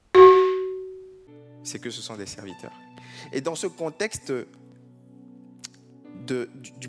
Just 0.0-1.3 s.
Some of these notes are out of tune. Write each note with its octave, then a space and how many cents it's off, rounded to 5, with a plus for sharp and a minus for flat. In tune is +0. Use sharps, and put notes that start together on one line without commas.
F#4 +30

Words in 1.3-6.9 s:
c'est que ce sont des serviteurs. Et dans ce contexte du,